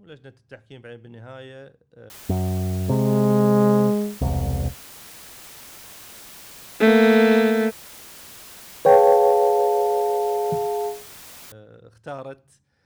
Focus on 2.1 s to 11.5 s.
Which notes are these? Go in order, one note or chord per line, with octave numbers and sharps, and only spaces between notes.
F#2
C3 G#3
E1 C2
A3 A#3
G#4 B4 C#5 F5 G5 A5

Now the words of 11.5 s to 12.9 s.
اختارت